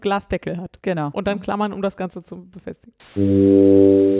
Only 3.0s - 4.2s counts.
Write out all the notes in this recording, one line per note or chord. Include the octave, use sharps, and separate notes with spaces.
G2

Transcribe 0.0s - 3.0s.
Glasdeckel hat. genau. Und dann Klammern, um das Ganze zu befestigen.